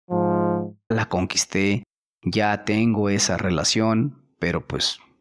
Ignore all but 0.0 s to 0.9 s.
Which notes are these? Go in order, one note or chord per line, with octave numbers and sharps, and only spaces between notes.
G#2 F3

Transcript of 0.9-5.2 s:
la conquisté, ya tengo esa relación, pero pues